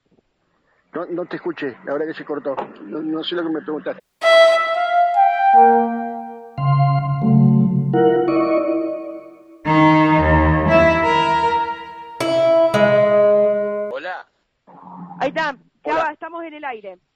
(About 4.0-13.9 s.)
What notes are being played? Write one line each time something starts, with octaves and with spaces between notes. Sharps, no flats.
E5
F5
G5
A#3
C#3 F5 C6
C#3 F#3 A3
E4 F4 A#4 F#5
E4 D5 D#5 C#6
D#3 D#4
D#2
E4 E5
A#4
E4
G#3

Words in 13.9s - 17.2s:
Hola. Ahí está, ya estamos en el aire.